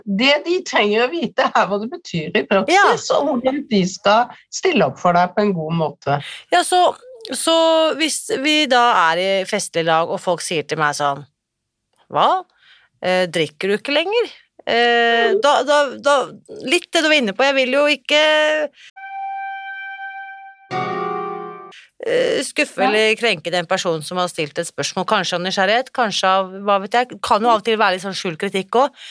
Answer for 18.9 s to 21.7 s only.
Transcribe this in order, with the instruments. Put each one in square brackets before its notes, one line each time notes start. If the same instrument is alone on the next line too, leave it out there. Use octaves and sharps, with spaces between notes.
[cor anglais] G5
[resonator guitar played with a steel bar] F3 G#3 F#4 [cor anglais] G4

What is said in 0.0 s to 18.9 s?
Det de trenger å vite, er hva det betyr i praksis, og hvordan de skal stille opp for deg på en god måte. Ja, så, så hvis vi da er i festlig lag, og folk sier til meg sånn Hva? Eh, drikker du ikke lenger? Eh, da, da, da Litt det du var inne på, jeg vil jo ikke